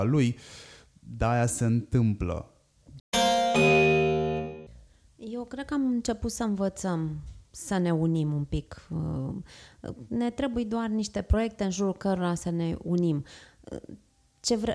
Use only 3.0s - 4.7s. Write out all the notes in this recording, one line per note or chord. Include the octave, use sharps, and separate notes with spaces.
A#3 C5 C6
D#2 D#6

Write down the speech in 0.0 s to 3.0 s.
lui, dar aia se întâmplă.